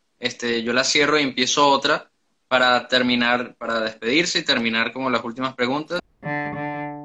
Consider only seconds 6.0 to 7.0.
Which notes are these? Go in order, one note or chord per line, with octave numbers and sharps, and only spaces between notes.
D3
D3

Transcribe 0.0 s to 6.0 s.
este, yo la cierro y empiezo otra para terminar, para despedirse y terminar como las últimas preguntas.